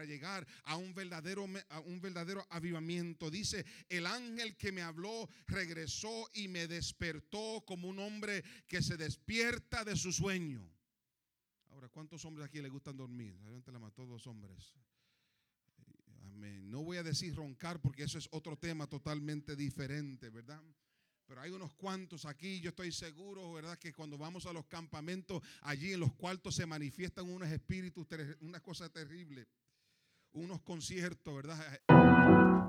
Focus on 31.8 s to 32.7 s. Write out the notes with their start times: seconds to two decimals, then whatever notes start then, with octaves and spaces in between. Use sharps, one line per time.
31.89 F#1 F2 C3 E3 B3 B4
32.25 B1 A2 F#3